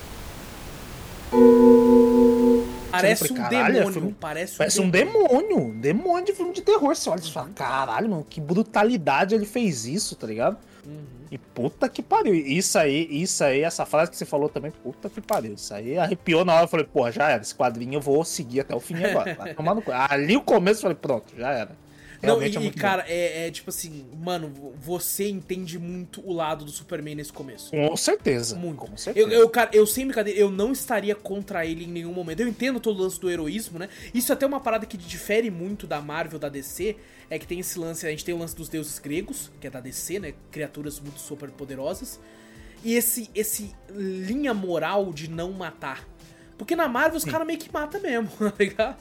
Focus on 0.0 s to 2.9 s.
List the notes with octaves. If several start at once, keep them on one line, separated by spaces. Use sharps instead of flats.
B3 F#4 A#4 B4 A5